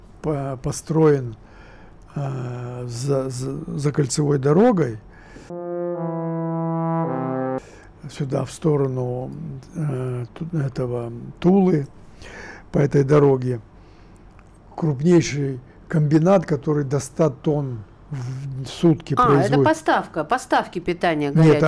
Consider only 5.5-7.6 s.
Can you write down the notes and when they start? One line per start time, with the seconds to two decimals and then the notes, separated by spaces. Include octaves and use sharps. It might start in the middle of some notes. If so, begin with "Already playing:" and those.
Already playing: F3
5.95 E3
7.05 C3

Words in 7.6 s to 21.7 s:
сюда в сторону э, этого Тулы по этой дороге крупнейший комбинат, который до 100 тонн в сутки А, производит. это поставка, поставки питания Нет, горячего.